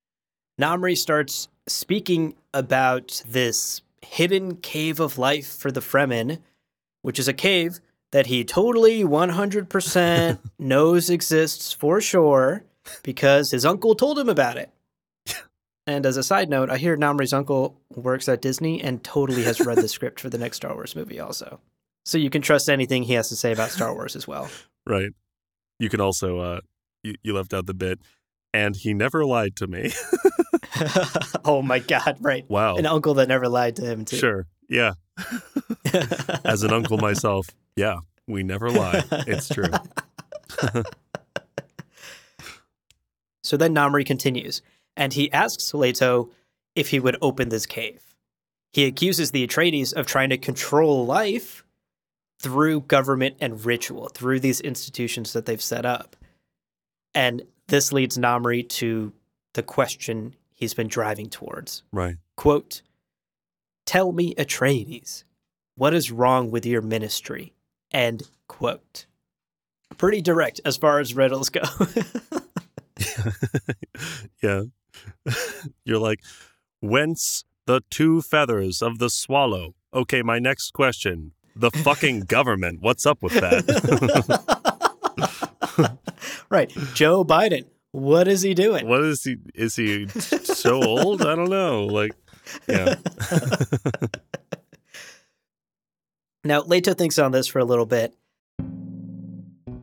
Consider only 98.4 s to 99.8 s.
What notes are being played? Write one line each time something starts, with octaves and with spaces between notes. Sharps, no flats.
A2 E3 F#3 C4
A#1 B2